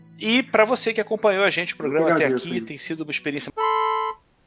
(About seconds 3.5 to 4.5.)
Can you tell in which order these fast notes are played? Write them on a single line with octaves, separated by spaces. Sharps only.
A4 B5 C6